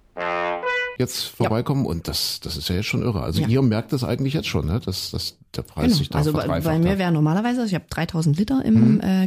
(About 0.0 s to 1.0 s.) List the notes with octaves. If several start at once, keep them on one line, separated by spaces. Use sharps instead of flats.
F2
B4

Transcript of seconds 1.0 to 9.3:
jetzt vorbeikommen und das, das ist ja jetzt schon irre. Also Ja. ihr merkt das eigentlich jetzt schon, ne? dass, dass der Preis sich Genau. da Also bei, verdreifacht bei mir wäre normalerweise, also ich habe 3000 Liter im äh,